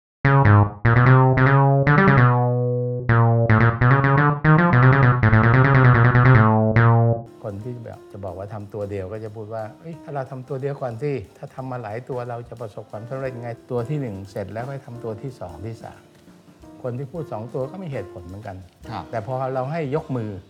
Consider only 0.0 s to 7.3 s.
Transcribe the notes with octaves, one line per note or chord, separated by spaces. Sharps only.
C#3
G#2
A#2
B2
C3
C3
C#3
D3
G3
C#3
B2
A#2
A2
A#2
B2
C#3
C#3
D3
D#3
F3
B2
C3
C#3
B2
A2
A2
A#2
C3
C#3
C3
B2
A#2
B2
B2
C3
A2
A#2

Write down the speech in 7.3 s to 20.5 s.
คนที่แบบจะบอกว่าทำตัวเดียวก็จะพูดว่าเอ้ยถ้าเราทำตัวเดียวก่อนสิถ้าทำมาหลายตัวเราจะประสบความสำเร็จยังไงตัวที่ 1 เสร็จแล้วค่อยทำตัวที่ 2 ที่ 3 คนที่พูด 2 ตัวก็มีเหตุผลเหมือนกัน ครับ แต่พอเราให้ยกมือ